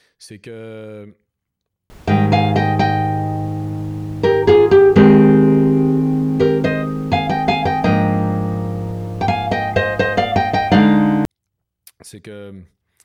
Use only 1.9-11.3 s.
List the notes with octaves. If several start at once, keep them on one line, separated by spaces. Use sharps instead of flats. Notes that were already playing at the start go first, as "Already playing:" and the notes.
G#2 D#3 G3 D#5 G5
F5 G#5
D#5 G5
D#5 G5
G4 A#4
F4 G#4
G4
D#3 G#3 C4 G4
G4 A#4
C5 D#5
F5 G#5
D#5 G5
F5 G#5
D#5 G5
G#2 F3 A#3 D4 D#5 G5
G5
F5 G#5
D#5 G5
C5 D#5
C5 D#5
D5 F5
D#5 G5
D#5 G5
D3 G#3 D#4 D5 F5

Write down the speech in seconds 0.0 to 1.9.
C'est que